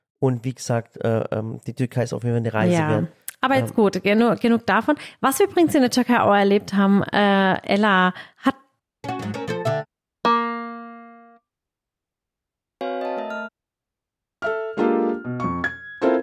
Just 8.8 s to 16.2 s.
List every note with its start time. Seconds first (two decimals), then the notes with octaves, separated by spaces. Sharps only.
9.04 C#4 F#4
9.19 G#2 F#3
9.34 C4 C#4 A#4
9.48 F3 A4 C5
9.65 D3 G4 E5
10.25 A#3
12.81 C4 F#4 B4 C#5 F5 G#5
13.01 D#5 A5
13.17 A3 A#4 E5
13.30 A3 E5 F6
14.42 A4 E5 F6
14.77 G#3 A#3 D4 F4 G4 A4
15.24 B2
15.40 F2 C#6
15.64 G#6
16.02 C4 E4 F4 A4 A#4 C5